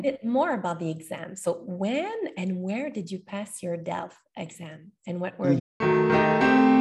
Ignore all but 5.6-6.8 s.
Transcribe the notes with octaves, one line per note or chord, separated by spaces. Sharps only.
D#3 F#3 A3
D#3 A3 D#4 G4
A3 C4 G4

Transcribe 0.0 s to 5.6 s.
bit more about the exam? So when and where did you pass your DELF exam and what were mm-hmm.